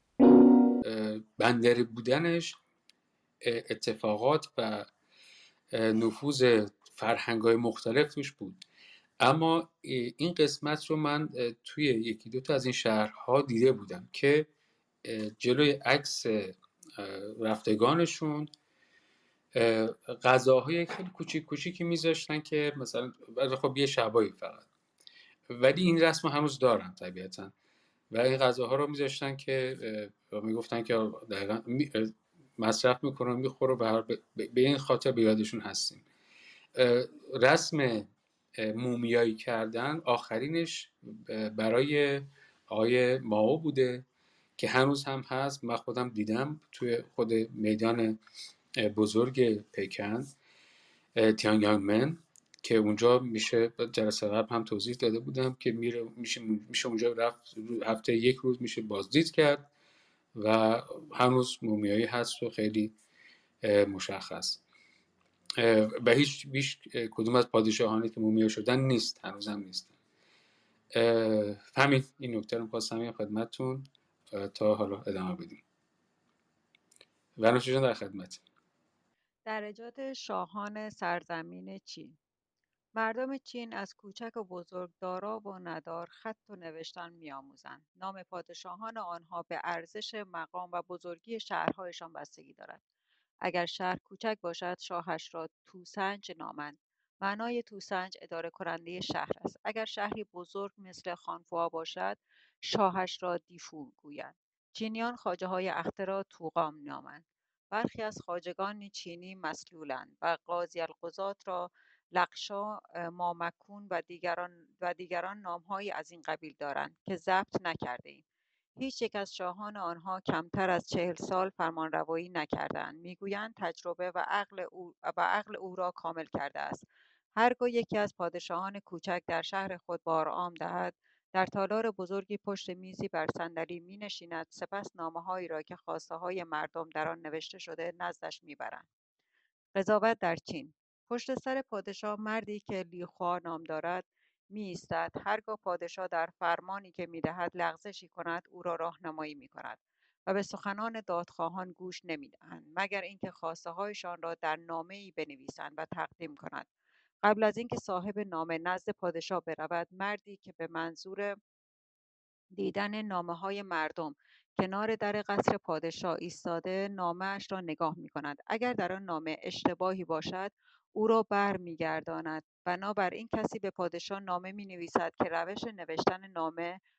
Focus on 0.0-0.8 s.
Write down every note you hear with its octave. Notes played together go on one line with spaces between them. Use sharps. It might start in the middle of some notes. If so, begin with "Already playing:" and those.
B3 C#4 D4 F4 F#4 A#4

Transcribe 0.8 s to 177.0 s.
بندر بودنش اتفاقات و نفوذ فرهنگ های مختلف توش بود. اما این قسمت رو من توی یکی دو تا از این شهرها دیده بودم که جلوی عکس رفتگانشون غذاهای خیلی کوچیک کوچیکی میذاشتن که مثلا خب یه شبایی فقط. ولی این رسم هنوز دارن طبیعتا. و این غذاها رو میذاشتن که می‌گفتن که دقیقا مصرف می‌کنن می‌خوره و به این خاطر به یادشون هستیم. رسم مومیایی کردن آخرینش برای آقای ماو بوده که هنوز هم هست. من خودم دیدم توی خود میدان بزرگ پیکن تیانگ من. که اونجا میشه جلسه قبل هم توضیح داده بودم که میره میشه میشه اونجا رفت هفته یک روز میشه بازدید کرد و هنوز مومیایی هست و خیلی مشخص. و هیچ بیش کدوم از پادشاهانی که مومیایی شدن نیست هنوز هم نیست همین این نکته رو خواستم خدمتتون تا حالا ادامه بدیم. و در خدمت. درجات شاهان سرزمین چین. مردم چین از کوچک و بزرگ، دارا و ندار خط و نوشتن می‌آموزند. نام پادشاهان آنها به ارزش مقام و بزرگی شهرهایشان بستگی دارد. اگر شهر کوچک باشد شاهش را توسنج نامند. معنای توسنج اداره کننده شهر است. اگر شهری بزرگ مثل خانفوا باشد شاهش را دیفو گویند. چینیان خاجه های اخته را توقام نامند. برخی از خاجگان چینی مسلولند و قاضی القضات را لقشا، مامکون و دیگران, و دیگران نامهایی از این قبیل دارند که ضبط نکرده هیچ یک از شاهان آنها کمتر از چهل سال فرمانروایی نکردند می‌گویند تجربه و عقل او, و عقل او را کامل کرده است. هرگاه یکی از پادشاهان کوچک در شهر خود بارآم دهد در تالار بزرگی پشت میزی بر صندلی می نشیند سپس نامه را که خواسته های مردم در آن نوشته شده نزدش می‌برند. قضاوت در چین پشت سر پادشاه مردی که لیخوا نام دارد ایستد هرگاه پادشاه در فرمانی که می‌دهد لغزشی کند او را راهنمایی کند و به سخنان دادخواهان گوش نمی‌دهند مگر اینکه خواسته هایشان را در نامه ای بنویسند و تقدیم کنند قبل از اینکه صاحب نامه نزد پادشاه برود مردی که به منظور دیدن نامه های مردم کنار در قصر پادشاه ایستاده اش را نگاه می کند. اگر در آن نامه اشتباهی باشد او را بر می گرداند. بنابراین کسی به پادشاه نامه می نویسد که روش نوشتن نامه